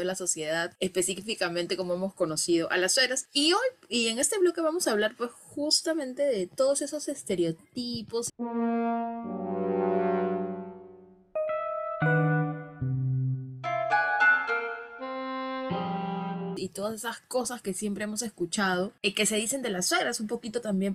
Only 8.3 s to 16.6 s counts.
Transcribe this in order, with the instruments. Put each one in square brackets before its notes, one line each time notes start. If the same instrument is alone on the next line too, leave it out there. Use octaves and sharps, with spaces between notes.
[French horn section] A#3
G2 F#3
[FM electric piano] D#5
[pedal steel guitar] E5
[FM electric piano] D#3 B4 [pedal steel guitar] D4 F#5 F#6
[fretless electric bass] C3
[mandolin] E4 F4
D5 F#5 G#5
C4 A5 F6 F#6
A#3 F6
[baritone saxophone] C4
[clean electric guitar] F3 G4 G#4 [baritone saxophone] G3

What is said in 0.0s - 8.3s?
la sociedad, específicamente como hemos conocido a las suegras. Y hoy, y en este bloque, vamos a hablar, pues, justamente de todos esos estereotipos